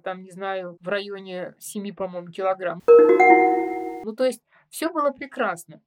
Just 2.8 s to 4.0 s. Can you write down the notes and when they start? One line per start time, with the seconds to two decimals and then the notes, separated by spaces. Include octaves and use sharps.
2.88 A#4
2.99 D#4
3.09 F#4
3.20 F#5
3.30 E4